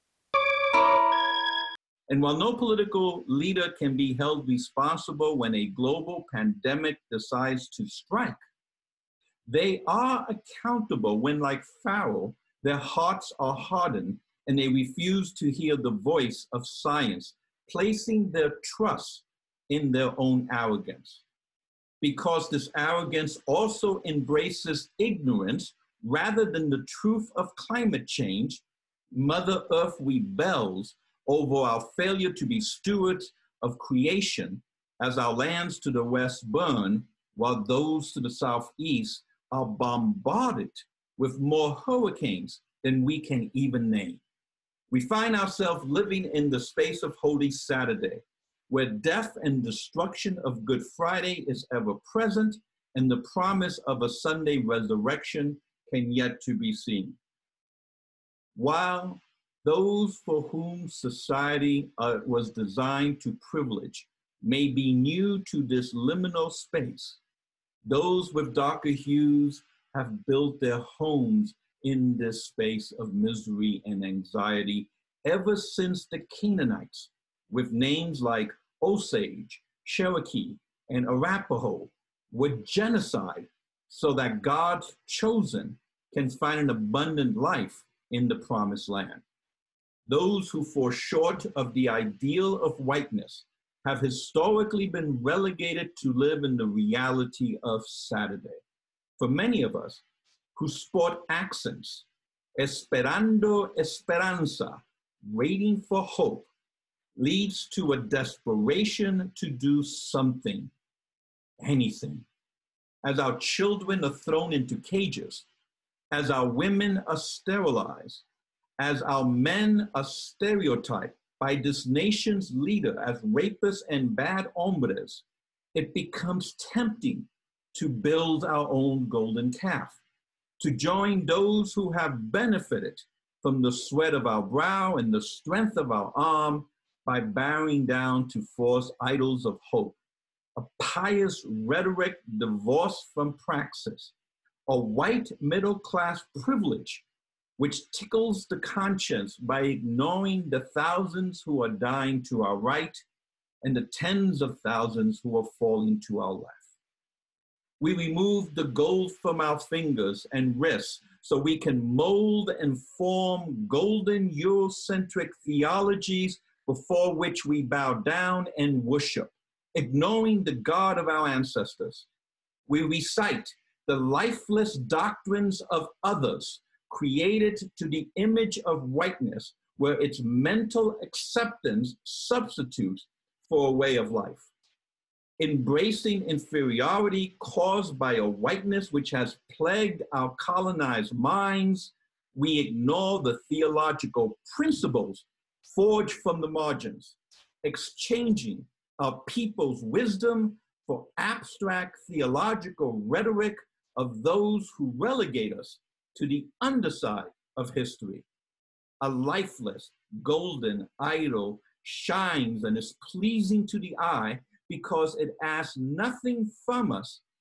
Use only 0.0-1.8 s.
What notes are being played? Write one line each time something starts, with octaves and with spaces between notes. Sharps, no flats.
C#5 D6
E4 A#4
G#6